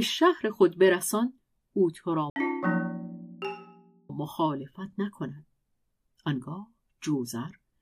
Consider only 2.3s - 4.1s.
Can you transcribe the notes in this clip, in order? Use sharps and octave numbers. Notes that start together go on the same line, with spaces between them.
C#4 D#4 F4
F3 F#3 A#3 D#4
G4 G#5